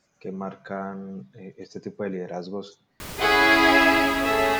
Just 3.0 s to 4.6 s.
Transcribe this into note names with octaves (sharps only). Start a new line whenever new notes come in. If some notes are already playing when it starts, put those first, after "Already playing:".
C#4 E4 G#4 F#5
E5
A3 C#4 G#4 E5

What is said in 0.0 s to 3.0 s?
que marcan eh, este tipo de liderazgos